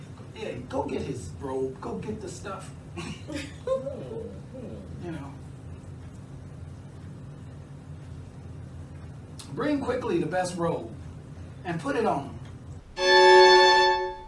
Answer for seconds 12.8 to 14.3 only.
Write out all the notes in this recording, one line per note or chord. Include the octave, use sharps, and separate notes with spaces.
F#4 C#5 A5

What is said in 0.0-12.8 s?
Yeah, go get his robe. Go get the stuff. You know. Bring quickly the best robe and put it on him.